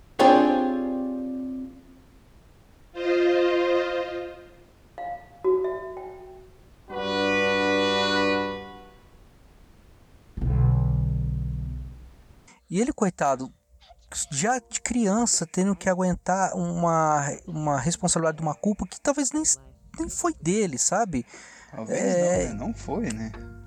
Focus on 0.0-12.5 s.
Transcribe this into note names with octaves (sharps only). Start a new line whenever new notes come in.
C4 D4 F4 G4 G#4 C#5
F4 C5 D#5
F5
F#4
E5
G5
G2 D4 F#4 B4
B1 D3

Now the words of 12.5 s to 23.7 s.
E ele, coitado, já de criança, tendo que aguentar uma, uma responsabilidade de uma culpa que talvez nem nem foi dele, sabe? Talvez é... não, né? Não foi, né?